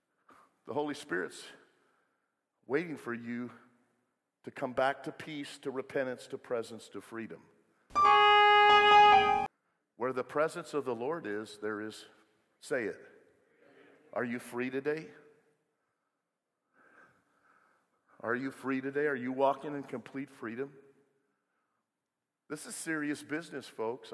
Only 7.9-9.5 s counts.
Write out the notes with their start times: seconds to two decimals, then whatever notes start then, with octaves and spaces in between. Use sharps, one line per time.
7.96 D6
8.05 G#4 C#6
8.69 G#5
8.91 G#5
9.12 G5